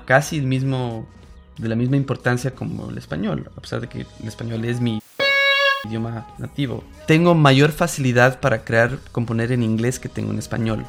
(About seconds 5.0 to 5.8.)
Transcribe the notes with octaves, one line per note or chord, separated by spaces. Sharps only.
C#5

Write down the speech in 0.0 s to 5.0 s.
casi el mismo de la misma importancia como el español, a pesar de que el español es mi